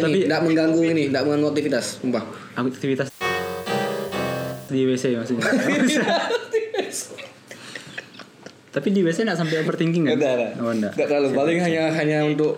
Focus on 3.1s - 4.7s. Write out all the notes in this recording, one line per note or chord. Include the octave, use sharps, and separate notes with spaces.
F#2 C#3 F3 F#4
C#2 C#3 E3 G3 A#3 G4
F2 C3 E3 G3 F#4